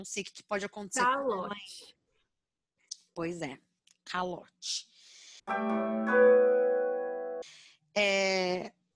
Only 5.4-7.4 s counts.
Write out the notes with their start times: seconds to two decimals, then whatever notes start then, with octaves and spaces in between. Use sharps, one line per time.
5.47 G3 A3 E5 G5
5.69 A2
6.07 B3 B4 C#5